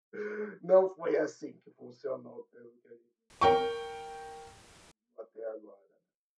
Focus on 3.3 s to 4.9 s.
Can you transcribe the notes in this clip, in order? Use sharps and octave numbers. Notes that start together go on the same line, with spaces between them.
A#4 G5 C#6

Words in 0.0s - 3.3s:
Não foi assim que funcionou, pelo que a gente